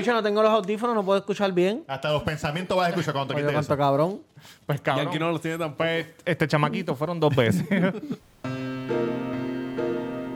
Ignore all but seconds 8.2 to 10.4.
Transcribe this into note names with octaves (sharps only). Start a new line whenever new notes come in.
C3
F3 A#3 D#4
C3
F3 A#3 D#4